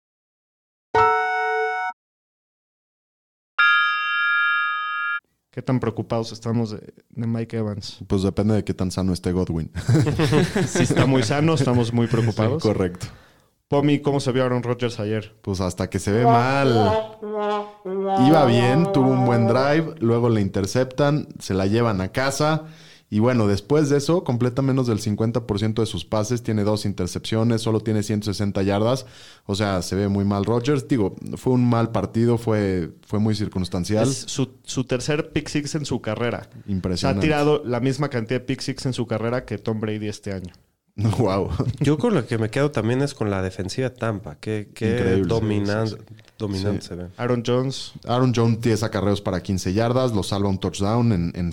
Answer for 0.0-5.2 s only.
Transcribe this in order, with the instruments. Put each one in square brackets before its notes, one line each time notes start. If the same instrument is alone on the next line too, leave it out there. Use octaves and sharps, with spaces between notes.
[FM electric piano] A4 [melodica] F#5 [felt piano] A#5 E6
[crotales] D#6 F6 G#6 D7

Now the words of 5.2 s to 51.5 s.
¿Qué tan preocupados estamos de, de Mike Evans? Pues depende de qué tan sano esté Godwin. Si está muy sano, estamos muy preocupados. Correcto. Pomi, ¿cómo se vio Aaron Rodgers ayer? Pues hasta que se ve mal. Iba bien, tuvo un buen drive, luego le interceptan, se la llevan a casa. Y bueno, después de eso, completa menos del 50% de sus pases, tiene dos intercepciones, solo tiene 160 yardas. O sea, se ve muy mal Rodgers. Digo, fue un mal partido, fue, fue muy circunstancial. Es su, su tercer pick six en su carrera. Se ha Impresionante. tirado la misma cantidad de pick six en su carrera que Tom Brady este año. wow. Yo con lo que me quedo también es con la defensiva de Tampa. Qué, qué dominan- Sí, sí, dominante Sí. se ve. Aaron Jones, Aaron Jones 10 acarreos para 15 yardas, lo salva un touchdown en, en